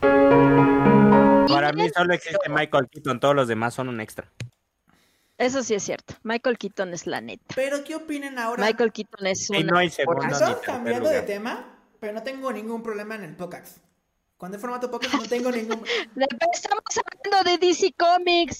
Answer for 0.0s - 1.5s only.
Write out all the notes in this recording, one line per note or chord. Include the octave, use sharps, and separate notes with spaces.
C#4 G#4
C#3 A#4
C#3 G#4
G#3 A#4
C#4 A#5